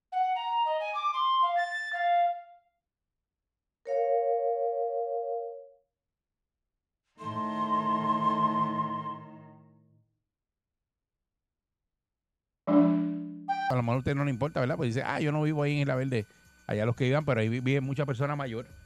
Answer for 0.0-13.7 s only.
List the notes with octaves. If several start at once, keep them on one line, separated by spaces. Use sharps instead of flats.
F#5
A#5
D#5
G#5
D6
C6
F5
A6
F5
A#4 C#5 F5
A2 D#3 A3 C6
F3 G#3 D4
G5